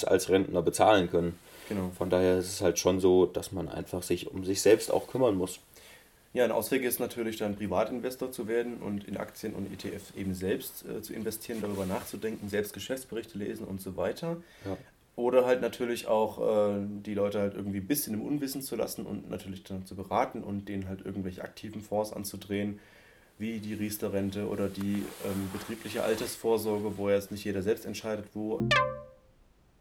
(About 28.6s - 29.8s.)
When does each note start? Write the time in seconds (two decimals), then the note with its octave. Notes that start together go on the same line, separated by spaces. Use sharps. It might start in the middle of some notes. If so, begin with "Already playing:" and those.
Already playing: C2 C3 A3 F4
28.71 D5
28.76 C5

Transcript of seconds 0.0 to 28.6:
als Rentner bezahlen können. Genau. Von daher ist es halt schon so, dass man einfach sich um sich selbst auch kümmern muss. Ja, ein Ausweg ist natürlich dann Privatinvestor zu werden und in Aktien und ETFs eben selbst äh, zu investieren, darüber nachzudenken, selbst Geschäftsberichte lesen und so weiter. Ja. Oder halt natürlich auch äh, die Leute halt irgendwie ein bisschen im Unwissen zu lassen und natürlich dann zu beraten und denen halt irgendwelche aktiven Fonds anzudrehen, wie die Riester-Rente oder die ähm, betriebliche Altersvorsorge, wo jetzt nicht jeder selbst entscheidet, wo